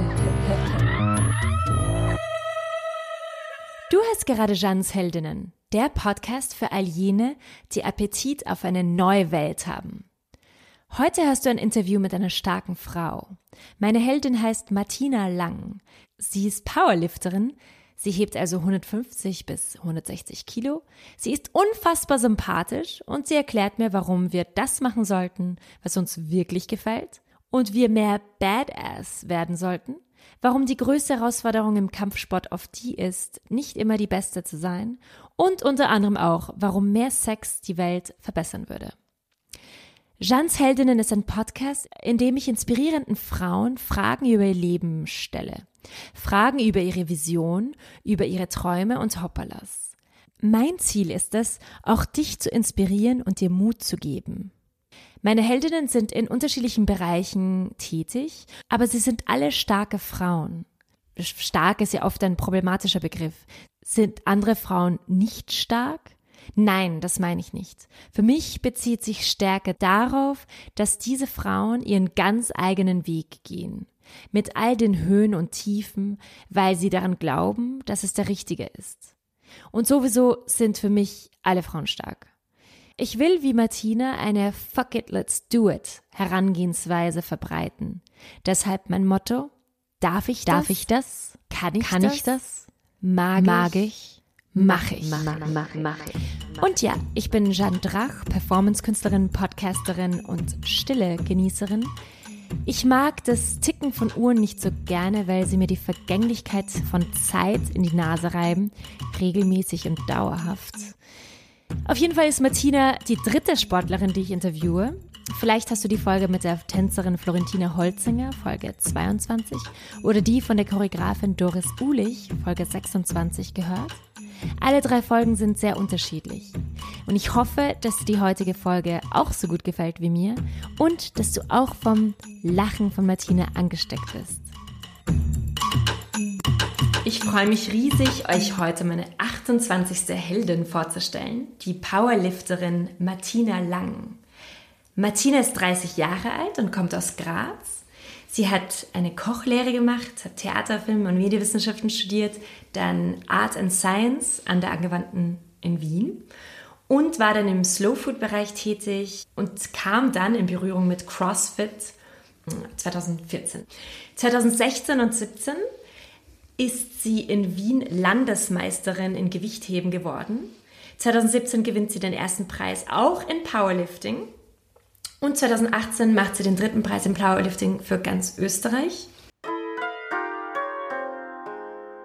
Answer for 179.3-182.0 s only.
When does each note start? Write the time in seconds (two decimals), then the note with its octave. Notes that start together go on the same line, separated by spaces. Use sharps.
179.44 E4 A4 D#5
179.77 B4 F5
180.11 D#4 F4 G4
180.55 C#5
180.90 C4
181.46 G#3